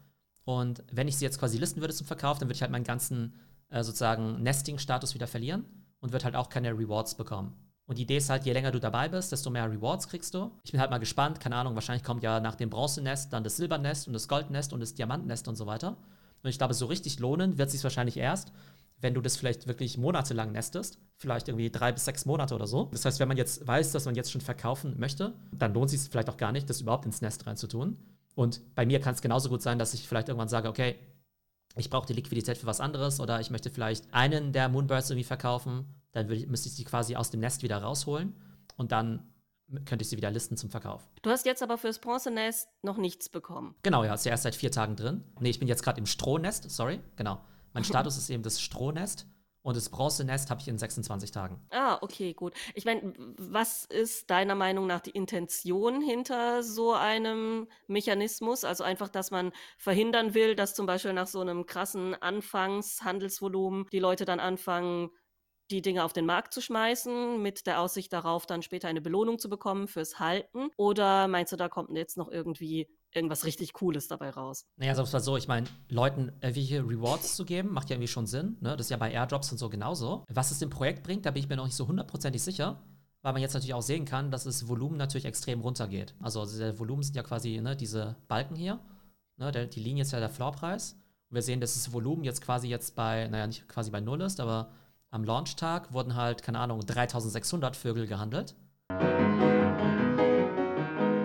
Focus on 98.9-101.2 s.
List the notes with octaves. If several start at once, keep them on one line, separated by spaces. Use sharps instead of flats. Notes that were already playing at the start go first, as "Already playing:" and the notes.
Already playing: F#2
D#3 F#3 B3
G#2
D#3 B3 D#4 F#4
F#2
D#3 G#3
B2
B3 D#4 G#4
F#3
C#4 F#4
D#3
G#3 B3 D#4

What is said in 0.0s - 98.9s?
Und wenn ich sie jetzt quasi listen würde zum Verkauf, dann würde ich halt meinen ganzen äh, sozusagen Nesting-Status wieder verlieren und würde halt auch keine Rewards bekommen. Und die Idee ist halt, je länger du dabei bist, desto mehr Rewards kriegst du. Ich bin halt mal gespannt, keine Ahnung, wahrscheinlich kommt ja nach dem Bronzenest dann das Silbernest und das Goldnest und das Diamantnest und so weiter. Und ich glaube, so richtig lohnen wird es sich wahrscheinlich erst, wenn du das vielleicht wirklich monatelang nestest, vielleicht irgendwie drei bis sechs Monate oder so. Das heißt, wenn man jetzt weiß, dass man jetzt schon verkaufen möchte, dann lohnt es sich vielleicht auch gar nicht, das überhaupt ins Nest reinzutun. Und bei mir kann es genauso gut sein, dass ich vielleicht irgendwann sage, okay, ich brauche die Liquidität für was anderes oder ich möchte vielleicht einen der Moonbirds irgendwie verkaufen dann ich, müsste ich sie quasi aus dem Nest wieder rausholen und dann könnte ich sie wieder listen zum Verkauf. Du hast jetzt aber fürs Bronzenest noch nichts bekommen. Genau, ja, ist ja erst seit vier Tagen drin. Nee, ich bin jetzt gerade im Strohnest, sorry, genau. Mein Status ist eben das Strohnest und das Bronzenest habe ich in 26 Tagen. Ah, okay, gut. Ich meine, was ist deiner Meinung nach die Intention hinter so einem Mechanismus? Also einfach, dass man verhindern will, dass zum Beispiel nach so einem krassen Anfangshandelsvolumen die Leute dann anfangen, die Dinge auf den Markt zu schmeißen, mit der Aussicht darauf, dann später eine Belohnung zu bekommen fürs Halten? Oder meinst du, da kommt jetzt noch irgendwie irgendwas richtig Cooles dabei raus? Naja, sagen wir so, ich meine, Leuten irgendwelche Rewards zu geben, macht ja irgendwie schon Sinn. Ne? Das ist ja bei Airdrops und so genauso. Was es dem Projekt bringt, da bin ich mir noch nicht so hundertprozentig sicher. Weil man jetzt natürlich auch sehen kann, dass das Volumen natürlich extrem runtergeht. Also der Volumen sind ja quasi ne, diese Balken hier. Ne, der, die Linie ist ja der Floorpreis. Und wir sehen, dass das Volumen jetzt quasi jetzt bei, naja, nicht quasi bei Null ist, aber am Launchtag wurden halt, keine Ahnung, 3600 Vögel gehandelt.